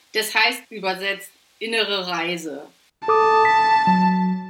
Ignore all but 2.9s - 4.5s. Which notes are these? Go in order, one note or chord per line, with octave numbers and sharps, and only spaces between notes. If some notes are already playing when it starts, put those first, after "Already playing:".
A4 A5 D6 D#6
B6
F#3